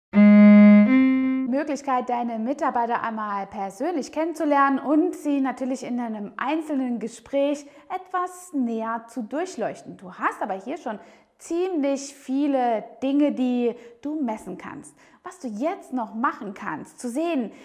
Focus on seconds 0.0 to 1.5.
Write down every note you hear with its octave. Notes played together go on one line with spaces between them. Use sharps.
G#3
C4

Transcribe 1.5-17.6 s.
Möglichkeit, deine Mitarbeiter einmal persönlich kennenzulernen und sie natürlich in einem einzelnen Gespräch etwas näher zu durchleuchten. Du hast aber hier schon ziemlich viele Dinge, die du messen kannst. Was du jetzt noch machen kannst, zu sehen